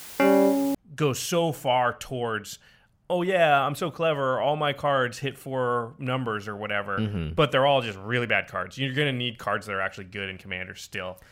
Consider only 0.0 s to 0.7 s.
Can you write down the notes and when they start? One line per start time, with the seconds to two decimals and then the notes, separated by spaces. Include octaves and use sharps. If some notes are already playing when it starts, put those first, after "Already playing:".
0.20 G3 C#4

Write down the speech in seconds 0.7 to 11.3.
go so far towards, oh yeah, I'm so clever, all my cards hit four numbers or whatever, Mm-hmm. but they're all just really bad cards. You're going to need cards that are actually good in commander still.